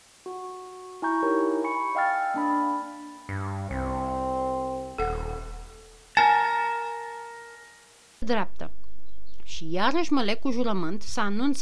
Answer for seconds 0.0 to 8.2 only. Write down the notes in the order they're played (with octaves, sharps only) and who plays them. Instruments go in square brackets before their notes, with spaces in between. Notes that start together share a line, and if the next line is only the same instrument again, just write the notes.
[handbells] F#4
E4 G#5 A#5 C#6 G6
D#4 E4 G4 A#4 C#5
G#5 B5 C#6 C#7
D#5 F5 G5 E6 F6 A6
A#3 D4 B5
[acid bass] G2
[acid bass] C2 [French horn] C4
[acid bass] D#1 [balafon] A4 F#5
[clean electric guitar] A#4 A5 [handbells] G#5